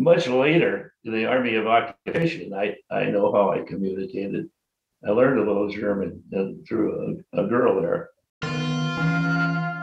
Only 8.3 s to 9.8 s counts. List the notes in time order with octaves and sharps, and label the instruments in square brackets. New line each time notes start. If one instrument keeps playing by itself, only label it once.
[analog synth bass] D#3 [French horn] B3 [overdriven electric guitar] F4
[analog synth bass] E3 [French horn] C#4 [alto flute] F5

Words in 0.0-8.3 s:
much later in the Army of Occupation, I, I know how I communicated. I learned a little German and through a, a girl there,